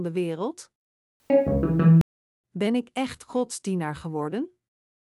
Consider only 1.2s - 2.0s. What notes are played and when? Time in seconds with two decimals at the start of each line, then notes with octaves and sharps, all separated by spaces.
1.30 C#4
1.47 C#2
1.63 E3
1.79 E3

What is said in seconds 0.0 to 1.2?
de wereld?